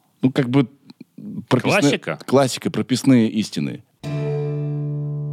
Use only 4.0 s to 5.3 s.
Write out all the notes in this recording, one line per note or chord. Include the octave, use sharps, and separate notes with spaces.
D2 D3 A3